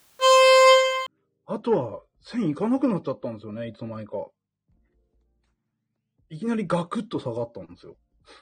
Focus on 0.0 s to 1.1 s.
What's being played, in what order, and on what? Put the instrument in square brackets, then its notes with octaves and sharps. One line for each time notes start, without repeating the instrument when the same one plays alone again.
[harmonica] C5